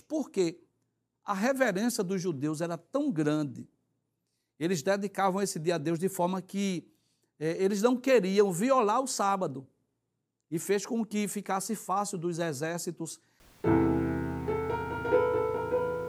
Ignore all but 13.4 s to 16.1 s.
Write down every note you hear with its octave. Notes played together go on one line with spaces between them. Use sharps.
E2 C3 E3 G#3 A4
A4
A#4
A#4
A#4
A4 B4
A4
A#4
B4
A#4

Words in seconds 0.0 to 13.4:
Por quê? A reverência dos judeus era tão grande, eles dedicavam esse dia a Deus de forma que eh, eles não queriam violar o sábado e fez com que ficasse fácil dos exércitos